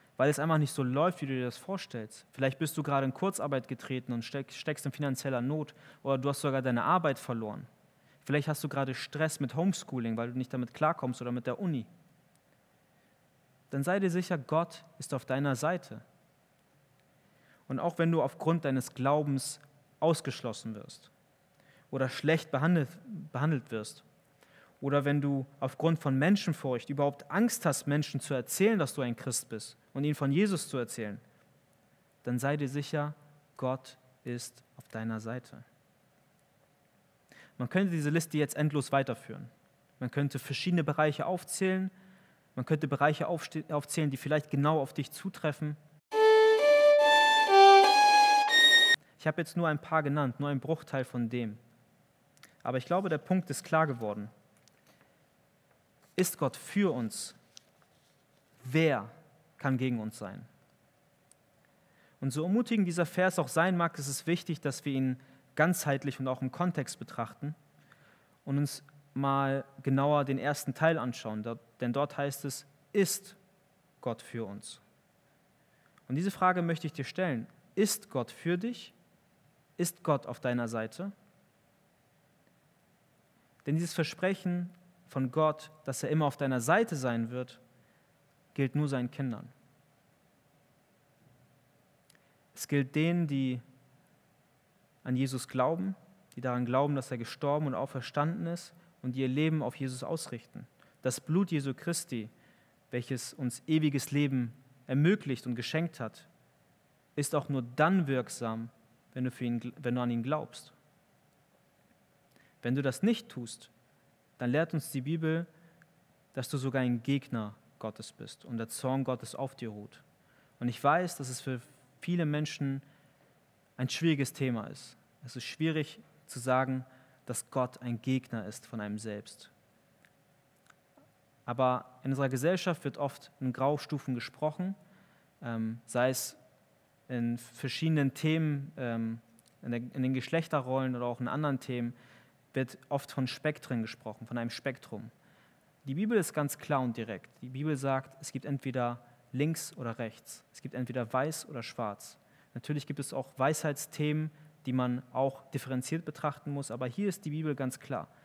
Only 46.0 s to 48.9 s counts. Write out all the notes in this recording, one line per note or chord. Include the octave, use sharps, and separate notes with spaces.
A4
D5
A5
G4
G#5
A#6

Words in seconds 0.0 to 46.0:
weil es einfach nicht so läuft, wie du dir das vorstellst. Vielleicht bist du gerade in Kurzarbeit getreten und steckst in finanzieller Not oder du hast sogar deine Arbeit verloren. Vielleicht hast du gerade Stress mit Homeschooling, weil du nicht damit klarkommst oder mit der Uni. Dann sei dir sicher, Gott ist auf deiner Seite. Und auch wenn du aufgrund deines Glaubens ausgeschlossen wirst oder schlecht behandelt, behandelt wirst oder wenn du aufgrund von Menschenfurcht überhaupt Angst hast, Menschen zu erzählen, dass du ein Christ bist und ihnen von Jesus zu erzählen, dann sei dir sicher, Gott ist auf deiner Seite. Man könnte diese Liste jetzt endlos weiterführen. Man könnte verschiedene Bereiche aufzählen. Man könnte Bereiche aufzählen, die vielleicht genau auf dich zutreffen.